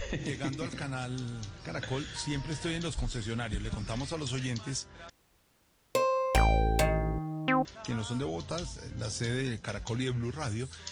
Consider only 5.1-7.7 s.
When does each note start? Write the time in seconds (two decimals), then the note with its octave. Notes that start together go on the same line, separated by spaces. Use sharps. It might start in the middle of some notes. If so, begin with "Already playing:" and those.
5.95 C5
6.35 A1 G5
6.79 D#3
7.48 C4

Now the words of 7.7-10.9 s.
que no son de Botas, la sede de Caracol y de Blue Radio